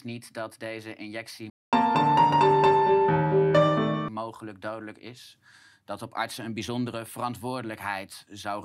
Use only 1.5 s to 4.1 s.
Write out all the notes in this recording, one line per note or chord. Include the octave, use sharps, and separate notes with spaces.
A#3 A5
D3 A5
D3 A#5
A#5
G3 A5
G3 A5
G3
D#2
G3
D#3 D5
A3